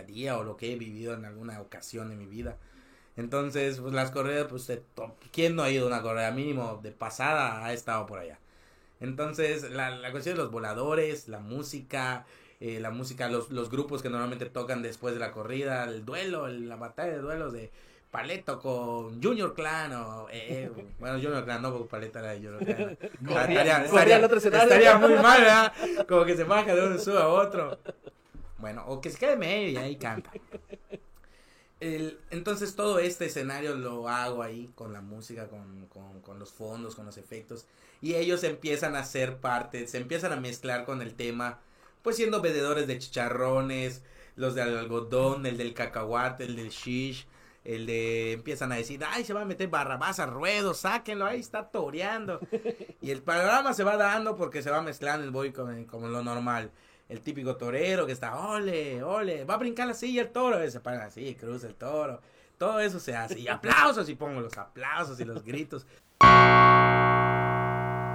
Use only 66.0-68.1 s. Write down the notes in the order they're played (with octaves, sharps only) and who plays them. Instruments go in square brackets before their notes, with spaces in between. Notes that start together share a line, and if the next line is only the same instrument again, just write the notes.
[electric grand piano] B1 C#6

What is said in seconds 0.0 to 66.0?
día o lo que he vivido en alguna ocasión en mi vida. Entonces, pues las corridas, pues, de ¿quién no ha ido a una corrida? Mínimo de pasada ha estado por allá. Entonces, la, la cuestión de los voladores, la música, eh, la música, los, los grupos que normalmente tocan después de la corrida, el duelo, el- la batalla de duelos de Paleto con Junior Clan o... eh, eh, bueno, Junior Clan no, porque Paleta era de Junior Clan. Estaría- estaría-. Estaría muy mal, ¿verdad? Como que se baja de uno y sube a otro. Bueno, o que se quede medio y ahí canta. El- entonces todo este escenario lo hago ahí con la música, con, con, con los fondos, con los efectos. Y ellos empiezan a ser parte, se empiezan a mezclar con el tema, pues siendo vendedores de chicharrones, los del algodón, el del cacahuate, el del shish, el de empiezan a decir, ay, se va a meter barrabás a ruedo, sáquenlo, ahí está toreando. y el panorama se va dando porque se va mezclando el boy con, lo normal. El típico torero que está, ole, ole, va a brincar la silla el toro, se paran así, cruza el toro. Todo eso se hace. Y aplausos, y pongo los aplausos y los gritos.